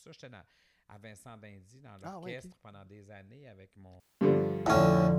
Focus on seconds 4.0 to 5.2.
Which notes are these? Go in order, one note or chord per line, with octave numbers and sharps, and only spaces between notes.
G2 D3 F3
F2 A2 D3 C#4 F#5